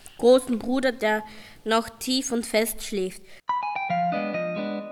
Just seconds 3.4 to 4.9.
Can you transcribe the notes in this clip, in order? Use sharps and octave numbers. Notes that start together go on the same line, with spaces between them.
B5
G#5
G5
F3 F5
G#3 B3 D4 D#5
F3 D#5
G#3 B3 D4